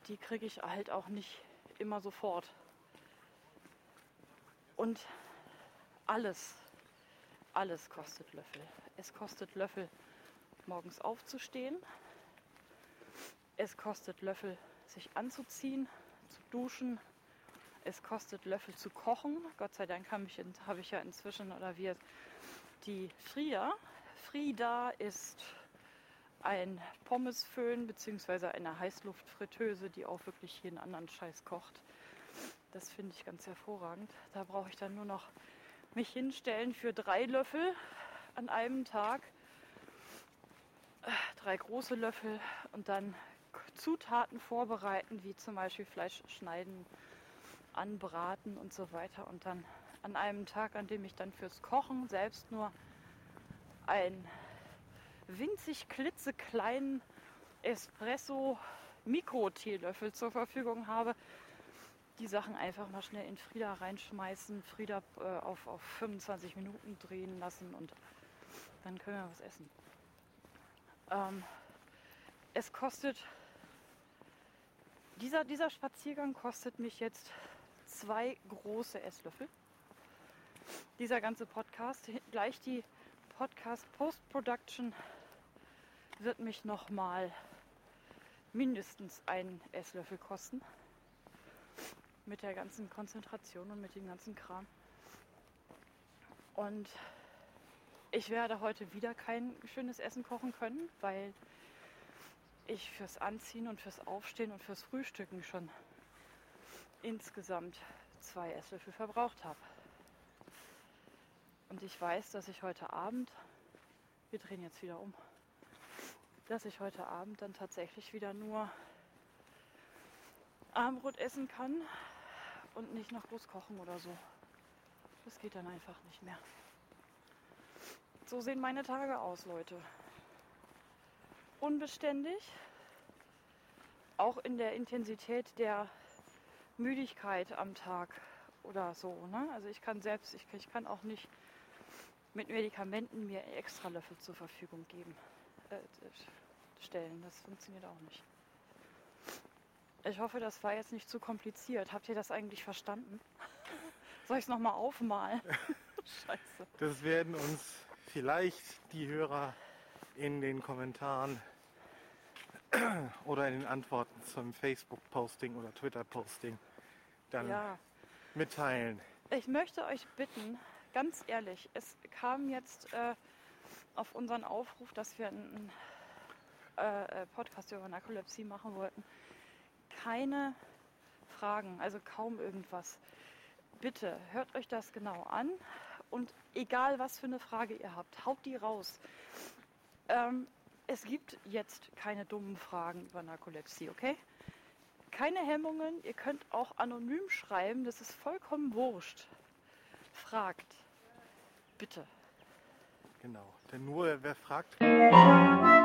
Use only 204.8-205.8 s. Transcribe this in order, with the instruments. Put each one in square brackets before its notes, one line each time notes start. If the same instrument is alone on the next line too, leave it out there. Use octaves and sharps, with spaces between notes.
[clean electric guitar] A#3 D#4
[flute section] F5
[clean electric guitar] F#2 G4 C#5 [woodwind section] F3 F4 [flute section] A#5 B5
[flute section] C#4
[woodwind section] A#3 D4 F4 [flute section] E5 E6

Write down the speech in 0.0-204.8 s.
die kriege ich halt auch nicht immer sofort. Und alles, alles kostet Löffel. Es kostet Löffel, morgens aufzustehen. Es kostet Löffel, sich anzuziehen, zu duschen. Es kostet Löffel zu kochen. Gott sei Dank habe ich, habe ich ja inzwischen, oder wir, die Frieda. Frieda ist ein Pommesföhn bzw. eine Heißluftfritteuse, die auch wirklich jeden anderen Scheiß kocht. Das finde ich ganz hervorragend. Da brauche ich dann nur noch mich hinstellen für drei Löffel an einem Tag. Drei große Löffel und dann Zutaten vorbereiten, wie zum Beispiel Fleisch schneiden, anbraten und so weiter. Und dann an einem Tag, an dem ich dann fürs Kochen selbst nur ein winzig klitzekleinen Espresso Mikro-Teelöffel zur Verfügung habe, die Sachen einfach mal schnell in Frieda reinschmeißen, Frieda äh, auf, auf 25 Minuten drehen lassen und dann können wir was essen. Ähm, es kostet, dieser, dieser Spaziergang kostet mich jetzt zwei große Esslöffel. Dieser ganze Podcast, gleich die Podcast Post-Production wird mich nochmal mindestens einen Esslöffel kosten. Mit der ganzen Konzentration und mit dem ganzen Kram. Und ich werde heute wieder kein schönes Essen kochen können, weil ich fürs Anziehen und fürs Aufstehen und fürs Frühstücken schon insgesamt zwei Esslöffel verbraucht habe. Und ich weiß, dass ich heute Abend, wir drehen jetzt wieder um, dass ich heute Abend dann tatsächlich wieder nur Armbrot essen kann und nicht noch groß kochen oder so. Das geht dann einfach nicht mehr. So sehen meine Tage aus, Leute. Unbeständig, auch in der Intensität der Müdigkeit am Tag oder so. Ne? Also ich kann selbst, ich, ich kann auch nicht mit Medikamenten mir extra Löffel zur Verfügung geben, äh, stellen. Das funktioniert auch nicht. Ich hoffe, das war jetzt nicht zu kompliziert. Habt ihr das eigentlich verstanden? Soll ich es nochmal aufmalen? Scheiße. Das werden uns vielleicht die Hörer in den Kommentaren oder in den Antworten zum Facebook-Posting oder Twitter-Posting dann Ja, mitteilen. ich möchte euch bitten, ganz ehrlich, es kam jetzt äh, auf unseren Aufruf, dass wir einen äh, äh, Podcast über Narkolepsie machen wollten, keine Fragen, also kaum irgendwas. Bitte hört euch das genau an und egal was für eine Frage ihr habt, haut die raus. Ähm, es gibt jetzt keine dummen Fragen über Narkolepsie, okay? Keine Hemmungen, ihr könnt auch anonym schreiben, das ist vollkommen wurscht. Fragt. Bitte. Genau. Denn nur wer fragt,